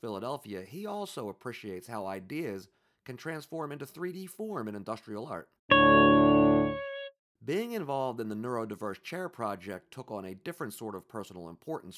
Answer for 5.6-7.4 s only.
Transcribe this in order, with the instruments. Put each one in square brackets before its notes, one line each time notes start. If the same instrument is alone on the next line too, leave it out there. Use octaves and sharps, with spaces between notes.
[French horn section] D2 A2 D4 [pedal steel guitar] C#5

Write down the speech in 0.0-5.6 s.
Philadelphia, he also appreciates how ideas can transform into 3D form in industrial art.